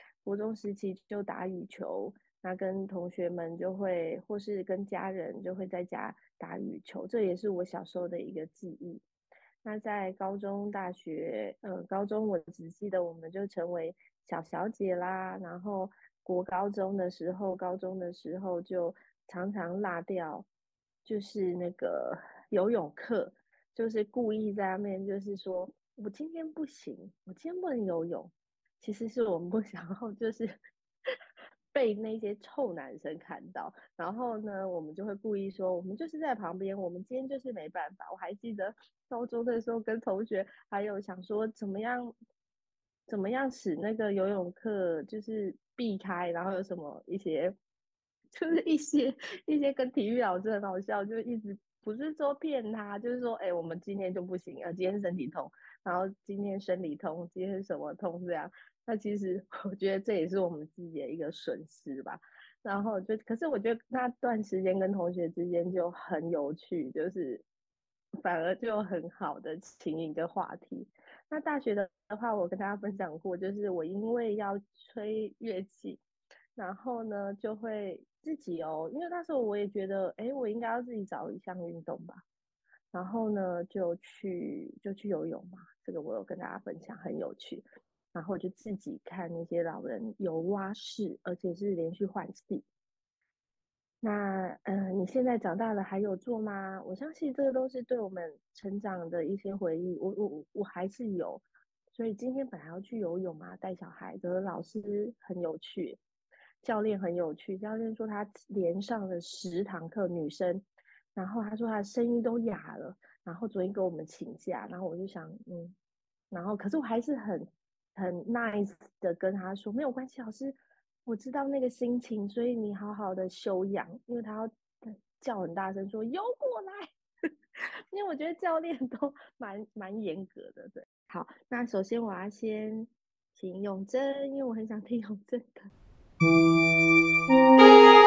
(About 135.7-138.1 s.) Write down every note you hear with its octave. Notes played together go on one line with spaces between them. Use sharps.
E3 D6
C4 A#5
G#4 A#4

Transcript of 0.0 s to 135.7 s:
国中时期就打羽球，那跟同学们就会或是跟家人就会在家打羽球，这也是我小时候的一个记忆。那在高中、大学，呃，高中我只记得我们就成为小小姐啦，然后。国高中的时候，高中的时候就常常落掉，就是那个游泳课，就是故意在那边，就是说我今天不行，我今天不能游泳。其实是我们不想要，就是被那些臭男生看到。然后呢，我们就会故意说，我们就是在旁边，我们今天就是没办法。我还记得高中的时候，跟同学还有想说怎么样，怎么样使那个游泳课就是。避开，然后有什么一些，就是一些一些跟体育老师很好笑，就一直不是说骗他，就是说，哎，我们今天就不行啊，今天身体痛，然后今天生理痛，今天什么痛这样。那其实 我觉得这也是我们自己的一个损失吧。然后就，可是我觉得那段时间跟同学之间就很有趣，就是反而就很好的情一个话题。那大学的。的话，我跟大家分享过，就是我因为要吹乐器，然后呢就会自己哦，因为那时候我也觉得，哎，我应该要自己找一项运动吧，然后呢就去就去游泳嘛，这个我有跟大家分享，很有趣。然后就自己看那些老人游蛙式，而且是连续换气。那嗯，你现在长大了还有做吗？我相信这个都是对我们成长的一些回忆。我我我还是有。所以今天本来要去游泳嘛，带小孩的老师很有趣，教练很有趣。教练说他连上了十堂课，女生，然后他说他声音都哑了，然后昨天给我们请假，然后我就想，嗯，然后可是我还是很 很 nice 的跟他说没有关系，老师，我知道那个心情，所以你好好的休养，因为他要叫很大声说游过来，因为我觉得教练都蛮蛮严格的，对。好，那首先我要先请永贞，因为我很想听永贞的。